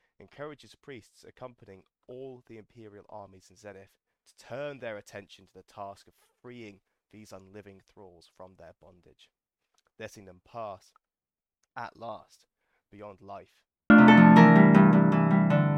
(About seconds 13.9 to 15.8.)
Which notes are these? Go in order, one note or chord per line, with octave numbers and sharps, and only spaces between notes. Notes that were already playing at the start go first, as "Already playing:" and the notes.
Already playing: F2 F3 A3 D4 F4
C3
A4
F3
E3 A#4
G3
G2
G2
E3
G3
D3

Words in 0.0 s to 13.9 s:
encourages priests accompanying all the Imperial armies in Zenith to turn their attention to the task of freeing these unliving thralls from their bondage letting them pass, at last, beyond life